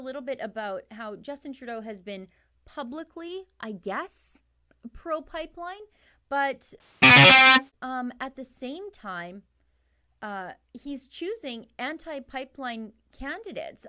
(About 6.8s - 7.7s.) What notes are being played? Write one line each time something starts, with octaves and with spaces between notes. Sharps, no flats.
C3
B3
C#3
F#3
C4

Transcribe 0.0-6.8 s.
a little bit about how Justin Trudeau has been publicly, I guess, pro pipeline, but